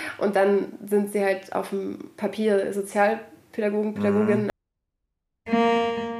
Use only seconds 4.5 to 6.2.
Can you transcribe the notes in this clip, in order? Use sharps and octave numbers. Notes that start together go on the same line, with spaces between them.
A#3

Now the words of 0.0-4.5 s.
und dann sind sie halt auf dem Papier Sozialpädagogen, Pädagoginnen, mhm.